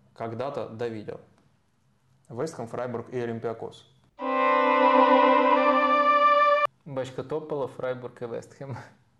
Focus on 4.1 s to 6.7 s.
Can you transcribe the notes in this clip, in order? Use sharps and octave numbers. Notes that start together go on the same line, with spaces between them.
C4 D4 B4
D5